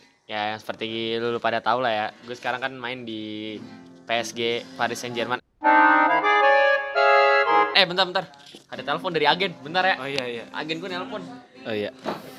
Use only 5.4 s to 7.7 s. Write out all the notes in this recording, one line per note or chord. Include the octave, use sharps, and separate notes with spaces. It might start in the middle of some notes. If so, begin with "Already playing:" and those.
C4 D4 D#4
D#3 E4 F5
G#4 D5 D6
C#5 D5 G#5
G#4 C#5 E5 F5 E6 F6
G#2 E3 G#4 A#4 C6